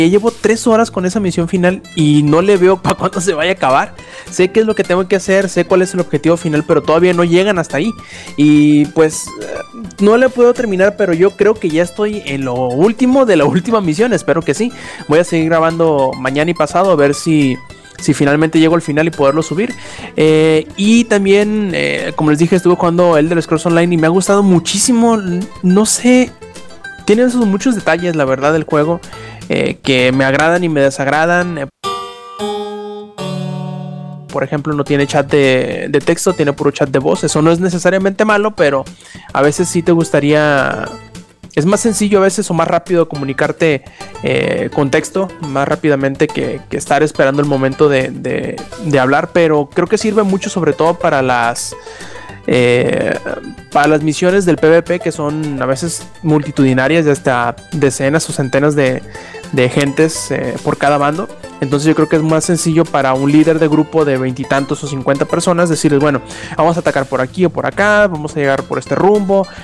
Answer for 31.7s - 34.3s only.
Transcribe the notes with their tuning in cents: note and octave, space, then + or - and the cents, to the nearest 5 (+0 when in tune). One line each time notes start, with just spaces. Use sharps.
G4 +0 B4 -40 F5 +40
G#3 +0 G#5 -40
D3 -25 F#3 +0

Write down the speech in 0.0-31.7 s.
Y ya llevo tres horas con esa misión final. Y no le veo para cuándo se vaya a acabar. Sé qué es lo que tengo que hacer. Sé cuál es el objetivo final. Pero todavía no llegan hasta ahí. Y pues eh, no le puedo terminar, pero yo creo que ya estoy en lo último de la última misión. Espero que sí. Voy a seguir grabando mañana y pasado a ver si, si finalmente llego al final y poderlo subir. Eh, y también, eh, como les dije, estuve jugando Elder Scrolls Online y me ha gustado muchísimo. No sé, tiene muchos detalles, la verdad, del juego. eh, que me agradan y me desagradan.